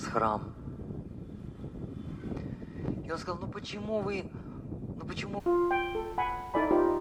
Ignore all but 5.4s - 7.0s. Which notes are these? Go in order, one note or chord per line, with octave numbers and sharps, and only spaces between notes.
F4
G5
A4
F#5 G#5 B5
D#4 E4 A4 D5 G#5 B5
D#4 F4 G4 C5